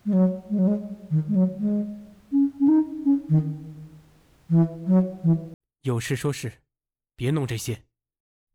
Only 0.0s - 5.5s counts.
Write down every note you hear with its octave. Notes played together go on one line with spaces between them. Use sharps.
G#3
F#3
G#3
F#3
G#3
D#3
G#3
F#3
G#3
C#4
C#4
D#4
C#4
D#3
E3
F#3
E3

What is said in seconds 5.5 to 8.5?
有事说事，别弄这些。